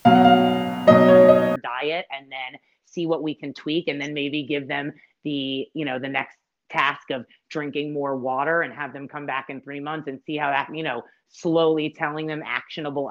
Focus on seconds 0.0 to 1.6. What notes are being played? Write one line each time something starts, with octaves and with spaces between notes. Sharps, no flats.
B2 F#3 F5
F#5
F5
B2 F#3 D#5
C#5
D#5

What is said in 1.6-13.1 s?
diet and then see what we can tweak and then maybe give them the you know the next task of drinking more water and have them come back in three months and see how that, you know, slowly telling them actionable